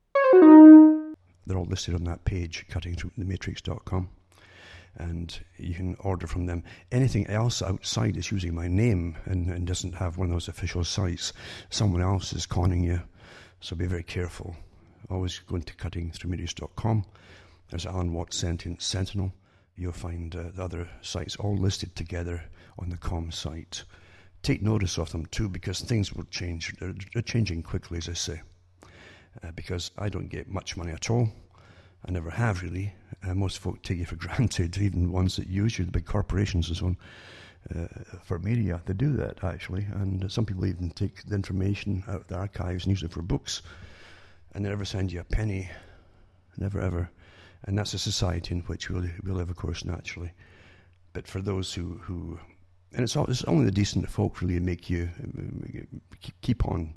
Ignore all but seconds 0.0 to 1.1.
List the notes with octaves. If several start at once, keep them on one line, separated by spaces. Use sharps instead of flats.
C#5
C5
F#4
D#4